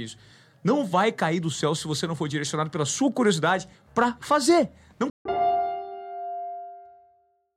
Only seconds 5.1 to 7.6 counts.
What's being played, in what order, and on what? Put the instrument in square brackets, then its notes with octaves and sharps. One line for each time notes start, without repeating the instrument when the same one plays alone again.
[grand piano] G4 F5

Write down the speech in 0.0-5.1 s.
isso. Não vai cair do céu se você não for direcionado pela sua curiosidade para fazer. Não